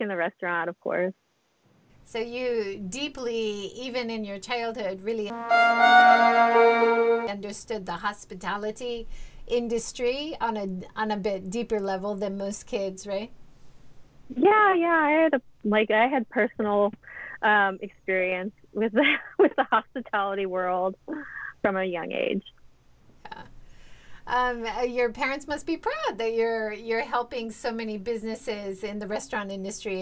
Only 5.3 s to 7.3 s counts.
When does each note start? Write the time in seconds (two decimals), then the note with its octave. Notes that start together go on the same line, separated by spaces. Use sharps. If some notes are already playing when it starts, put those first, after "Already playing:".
Already playing: A#3
5.50 F5
5.80 F#5
6.09 F5
6.53 A#4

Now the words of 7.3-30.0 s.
understood the hospitality industry on a on a bit deeper level than most kids, right? Yeah, yeah. I had a, like I had personal um, experience with the with the hospitality world from a young age. Yeah. Um, your parents must be proud that you're you're helping so many businesses in the restaurant industry